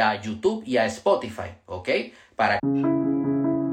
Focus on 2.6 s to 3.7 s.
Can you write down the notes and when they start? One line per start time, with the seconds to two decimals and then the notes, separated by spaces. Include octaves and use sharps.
2.63 C#3
2.84 E4
3.04 C#3
3.24 C#3
3.44 E4